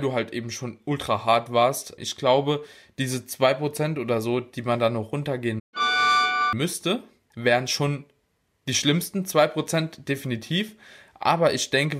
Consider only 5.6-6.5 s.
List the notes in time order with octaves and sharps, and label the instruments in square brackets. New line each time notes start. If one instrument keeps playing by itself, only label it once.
[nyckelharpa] F#5 D6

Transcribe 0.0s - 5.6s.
du halt eben schon ultra hart warst. Ich glaube, diese 2% oder so, die man da noch runtergehen